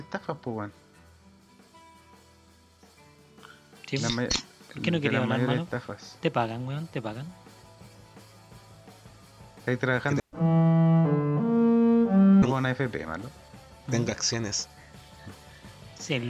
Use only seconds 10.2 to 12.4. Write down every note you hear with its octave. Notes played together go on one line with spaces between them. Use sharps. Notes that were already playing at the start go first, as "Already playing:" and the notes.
E3
D3
A#3
G3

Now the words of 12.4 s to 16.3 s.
tengo- con una FP, malo. Tenga acciones. 100